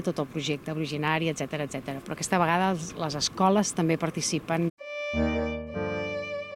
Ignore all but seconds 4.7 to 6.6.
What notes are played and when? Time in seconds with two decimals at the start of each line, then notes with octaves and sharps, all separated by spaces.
4.84 D5
5.14 D#2 D#3
5.72 G2 D3 F3 D5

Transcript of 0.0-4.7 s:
a tot el projecte originari, etc etc. Però aquesta vegada les escoles també participen